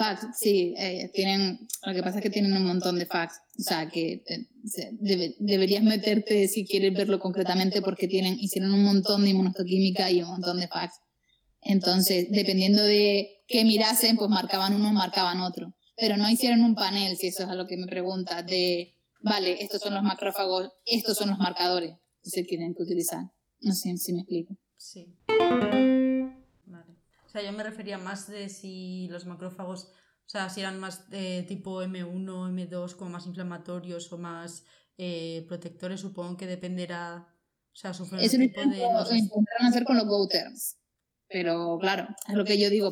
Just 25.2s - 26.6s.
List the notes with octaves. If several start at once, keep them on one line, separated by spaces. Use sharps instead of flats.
A4
F4
B3
G#3
C4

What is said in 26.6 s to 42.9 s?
vale. O sea, yo me refería más de si los macrófagos o sea, si eran más de tipo M1, M2, como más inflamatorios o más eh, protectores, supongo que dependerá. O sea, su Eso lo, intentaron hacer con los GoTerms. Pero claro, es lo que yo digo,